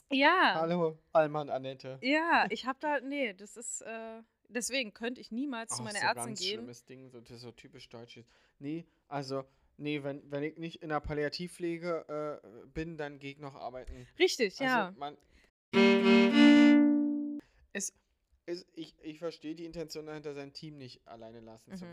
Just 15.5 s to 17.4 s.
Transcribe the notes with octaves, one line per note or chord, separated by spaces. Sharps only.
G3 A#3
G3 A#3
A#3 D4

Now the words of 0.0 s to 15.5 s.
Ja. Hallo, Allmann Annette. Ja, ich habe da, nee, das ist, äh, deswegen könnte ich niemals zu Auch meiner so Ärztin ganz gehen. schlimmes Ding, so, das ist so typisch deutsch ist. Nee, also, nee, wenn, wenn ich nicht in der Palliativpflege äh, bin, dann gehe ich noch arbeiten. Richtig, Also, ja. man,